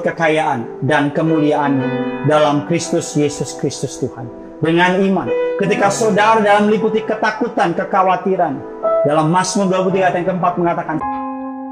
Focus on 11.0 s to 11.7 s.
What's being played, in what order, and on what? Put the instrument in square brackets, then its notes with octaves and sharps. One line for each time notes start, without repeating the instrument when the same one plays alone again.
[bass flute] C4 [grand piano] G#5 C6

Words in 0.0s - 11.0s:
kekayaan dan kemuliaan dalam Kristus Yesus Kristus Tuhan. Dengan iman, ketika saudara dalam meliputi ketakutan, kekhawatiran, dalam Mazmur 23 ayat yang keempat mengatakan,